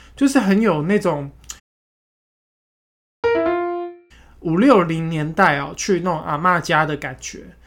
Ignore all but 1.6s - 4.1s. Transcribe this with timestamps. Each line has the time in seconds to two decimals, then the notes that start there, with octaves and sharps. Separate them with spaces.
3.24 A#4
3.35 E4
3.46 F4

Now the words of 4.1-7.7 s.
五六零年代哦，去那种阿妈家的感觉。